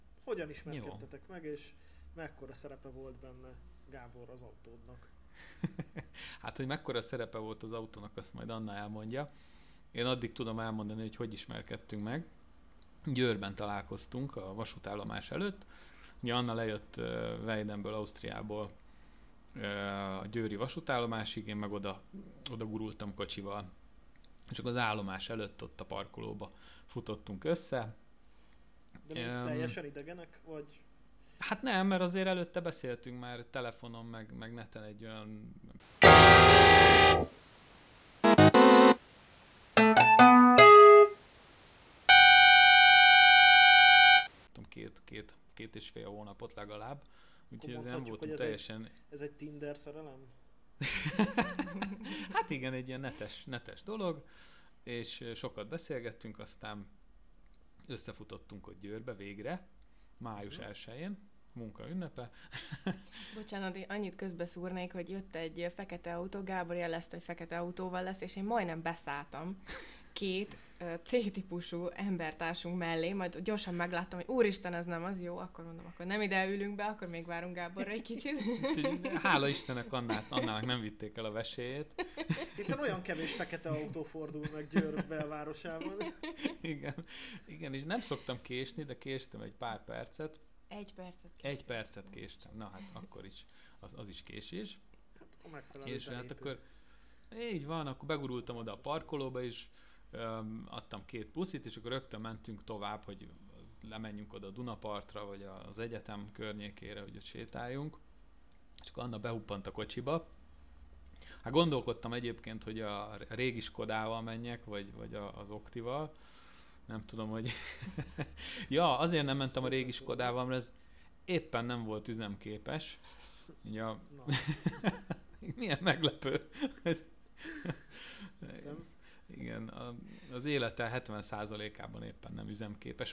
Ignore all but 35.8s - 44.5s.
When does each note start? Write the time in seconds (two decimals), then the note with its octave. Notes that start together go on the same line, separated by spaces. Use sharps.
36.03 G#1 E2 D#3 G4 G#4
38.24 G#3 A#3 E4
38.38 G#2 D#3 D#4 F#4
38.54 A3 B3 C4 F#4
39.77 A3
39.97 F#5 A5
40.19 B3
40.58 G#4 E5
42.09 F#5 G5